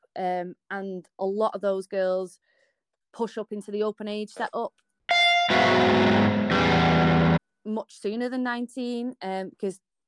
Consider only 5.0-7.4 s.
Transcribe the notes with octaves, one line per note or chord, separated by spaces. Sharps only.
F5
G#2 F#3 B3 F#4 E5
E2 G3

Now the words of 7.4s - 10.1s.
much sooner than 19 um, because